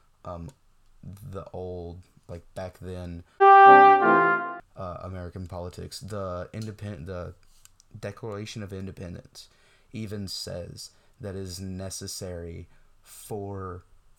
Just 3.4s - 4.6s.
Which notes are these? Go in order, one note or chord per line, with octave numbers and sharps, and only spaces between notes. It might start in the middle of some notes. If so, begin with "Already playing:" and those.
Already playing: G4
C3 G3 D4
E3 A3 C4 F4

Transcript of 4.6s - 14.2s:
uh, American politics, the independent, the Declaration of Independence, even says that it is necessary for